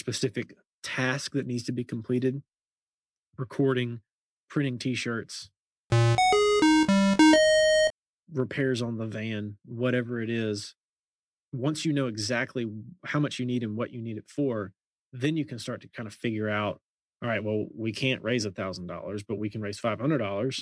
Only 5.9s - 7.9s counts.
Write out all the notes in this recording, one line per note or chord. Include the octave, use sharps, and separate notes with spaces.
A#2
F#5
G#4
D#4
G3
D#4
D#5